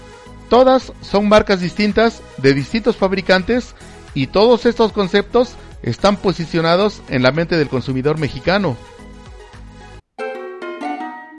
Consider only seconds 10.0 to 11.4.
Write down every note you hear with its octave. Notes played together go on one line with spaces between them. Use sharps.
A4 C5 G5
F#4
F4 D#5
D4 E5 F#5
D#4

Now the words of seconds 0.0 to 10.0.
Todas son marcas distintas de distintos fabricantes y todos estos conceptos están posicionados en la mente del consumidor mexicano.